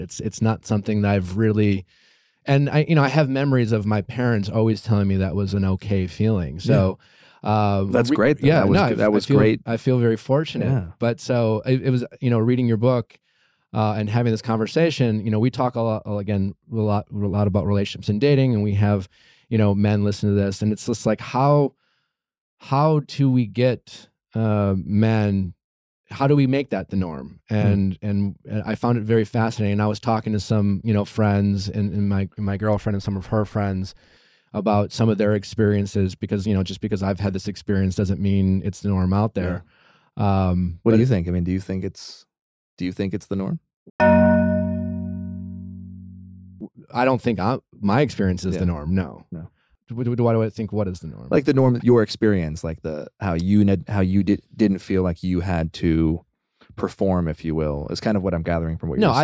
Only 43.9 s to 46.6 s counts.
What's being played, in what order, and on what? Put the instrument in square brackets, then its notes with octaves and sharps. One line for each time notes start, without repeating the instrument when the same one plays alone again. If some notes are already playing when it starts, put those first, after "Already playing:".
[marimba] F#2 F#3 A#3 D#5 F#6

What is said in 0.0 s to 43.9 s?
It's it's not something that I've really and I you know I have memories of my parents always telling me that was an okay feeling. So um, That's great, though. Yeah, That was no, that was I feel, great. I feel very fortunate. Yeah. But so it, it was you know reading your book uh, and having this conversation. You know we talk a lot again a lot a lot about relationships and dating, and we have you know men listen to this, and it's just like how how do we get uh, men how do we make that the norm and and, and i found it very fascinating i was talking to some you know friends and, and my and my girlfriend and some of her friends about some of their experiences because you know just because i've had this experience doesn't mean it's the norm out there um What do you think? I mean, do you think it's do you think it's the norm?